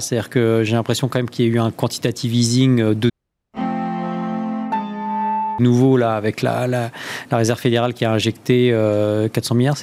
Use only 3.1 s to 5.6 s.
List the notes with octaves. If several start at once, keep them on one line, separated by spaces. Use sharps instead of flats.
F3 A3 C4
G#3 A5